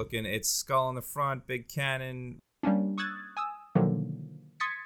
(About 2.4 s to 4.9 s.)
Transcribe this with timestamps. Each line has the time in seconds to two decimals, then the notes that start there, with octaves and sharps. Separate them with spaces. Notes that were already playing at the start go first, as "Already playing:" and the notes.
2.63 G3 A#3 C#4 D4
2.98 C#6 D#6 E6 F#6 G#6 A6
3.37 G#5 D#6 E6
3.75 B2 D3 D#3 F3 F#3 A#3
4.60 C6 D#6 G#6 A6 B6 C#7